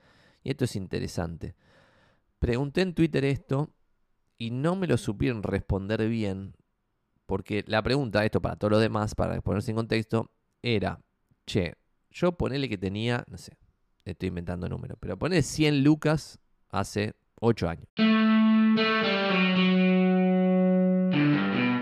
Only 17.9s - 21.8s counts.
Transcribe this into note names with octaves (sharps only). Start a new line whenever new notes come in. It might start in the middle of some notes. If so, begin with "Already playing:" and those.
A3
A3
G3
F#3
F#3
D3
G2
B2